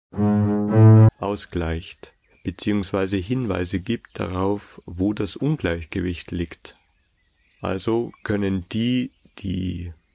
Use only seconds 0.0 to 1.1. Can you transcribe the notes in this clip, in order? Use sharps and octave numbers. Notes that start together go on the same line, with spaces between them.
G#2
A2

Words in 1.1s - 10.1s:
ausgleicht, beziehungsweise Hinweise gibt darauf, wo das Ungleichgewicht liegt. Also können die, die